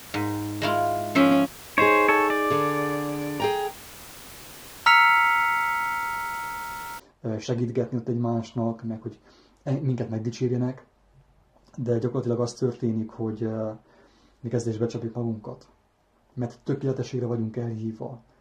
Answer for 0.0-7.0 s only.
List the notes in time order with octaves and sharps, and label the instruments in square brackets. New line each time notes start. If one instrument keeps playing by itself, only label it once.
[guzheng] G#2
G#3 E4 F4
[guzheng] F3 E5 C6 [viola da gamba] C#4
[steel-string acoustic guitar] D#4 G#4 [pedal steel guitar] C5 C#5
[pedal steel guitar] A4 C#5
D5
[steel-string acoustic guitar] D3 G#4
G#4 G5 A#5
[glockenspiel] A#5 E6 F6 B6 C#7 F7